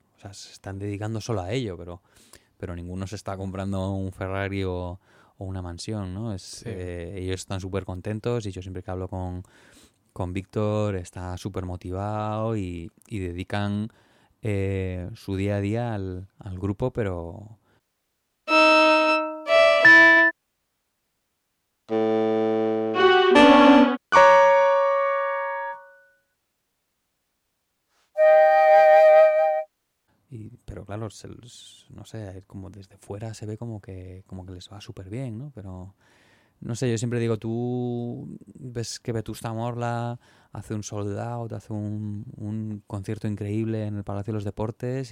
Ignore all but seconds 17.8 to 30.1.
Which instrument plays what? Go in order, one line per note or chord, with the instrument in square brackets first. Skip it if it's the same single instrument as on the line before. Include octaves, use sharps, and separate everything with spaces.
[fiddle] D#4 E6
D5 E5
[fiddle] E4 [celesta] A6
[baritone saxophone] A2
[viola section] F#4 G4
[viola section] B3 C#4 [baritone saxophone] D4
[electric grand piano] C#5 A#5 C#6 D6 F#6
[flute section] D#5 G5